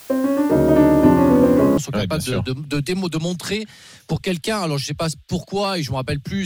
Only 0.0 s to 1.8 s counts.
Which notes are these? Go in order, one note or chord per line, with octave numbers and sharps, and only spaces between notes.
C4
C#4
D4
D2 C#3 F#3 A#3 D#4
D#4
D4
F2 C3 F3 D4
C#4
B3
C4
C#3 F3 G#3 B3 C#4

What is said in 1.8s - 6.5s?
sont Ouais, capables de, sûr. de, de, démo- de montrer pour quelqu'un. Alors je sais pas pourquoi et je me rappelle plus.